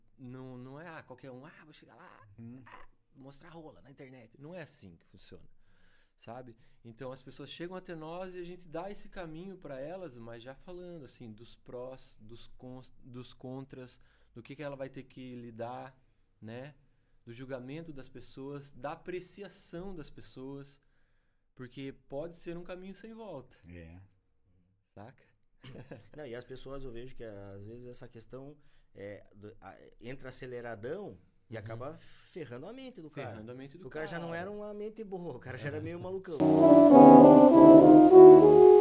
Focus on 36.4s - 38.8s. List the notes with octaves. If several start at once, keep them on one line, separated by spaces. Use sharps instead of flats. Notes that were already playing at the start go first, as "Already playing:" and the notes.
Already playing: F#2 D#3
D4 E4
E2 C3 D#3 B3 C#4
C4 D4
D2 C3 D#3 D4 E4
D#4 F4
D#2 D#3 E4 F#4
F#4 G#4